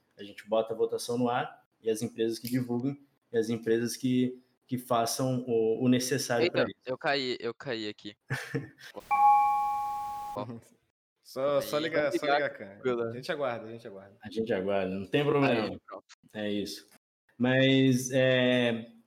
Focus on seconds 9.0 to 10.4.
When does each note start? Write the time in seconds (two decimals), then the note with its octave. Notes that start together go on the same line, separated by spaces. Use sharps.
9.11 G#5 C#6 D7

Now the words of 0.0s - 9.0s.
A gente bota a votação no ar, e as empresas que divulguem, e as empresas que, que façam o, o necessário para isso. Eu caí, eu caí aqui.